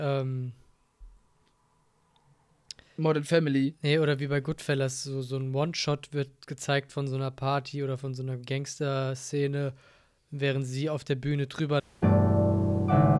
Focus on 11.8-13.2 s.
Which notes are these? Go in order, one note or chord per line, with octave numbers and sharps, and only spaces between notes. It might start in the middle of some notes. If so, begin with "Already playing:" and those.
E1 G2 A3 D5
G#1 C#3 E5 F#5 D6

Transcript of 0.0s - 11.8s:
ähm, Modern Family. nee, oder wie bei Goodfellas, so, so ein One-Shot wird gezeigt von so einer Party oder von so einer Gangster-Szene, während sie auf der Bühne drüber